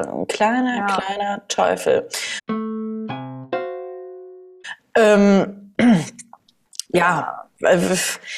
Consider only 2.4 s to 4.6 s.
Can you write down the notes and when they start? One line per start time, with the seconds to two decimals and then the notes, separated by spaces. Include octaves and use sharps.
2.49 A3
3.09 C3 G#5
3.53 F#4 C5 F5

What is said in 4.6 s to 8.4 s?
Ähm, ja. äh,